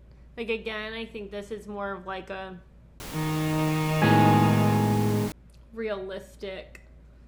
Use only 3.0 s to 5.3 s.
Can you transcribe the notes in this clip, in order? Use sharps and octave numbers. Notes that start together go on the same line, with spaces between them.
D#3 D#4
A2 G#3 B3 G#4 G#5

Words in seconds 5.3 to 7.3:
realistic